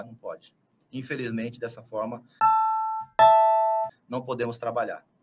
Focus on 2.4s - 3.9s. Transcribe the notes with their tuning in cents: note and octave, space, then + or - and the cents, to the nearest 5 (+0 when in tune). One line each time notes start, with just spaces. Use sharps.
A5 +0 E6 +25
E5 +0 A5 +0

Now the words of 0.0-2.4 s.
Não pode. Infelizmente, dessa forma,